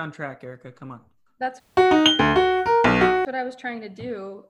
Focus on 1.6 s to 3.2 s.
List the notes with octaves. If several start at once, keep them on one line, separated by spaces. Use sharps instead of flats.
F#4
D#4
G7
D2
F#4
A#4
B1
F#4